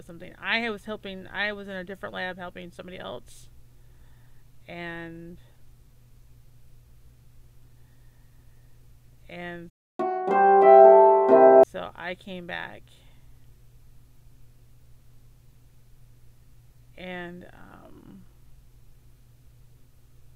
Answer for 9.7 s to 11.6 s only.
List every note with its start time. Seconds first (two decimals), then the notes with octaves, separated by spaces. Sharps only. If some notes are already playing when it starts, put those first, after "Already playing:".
9.99 F#4
10.27 G3 C5
10.61 E5 G5
10.84 A4
11.28 C3 D#3 E4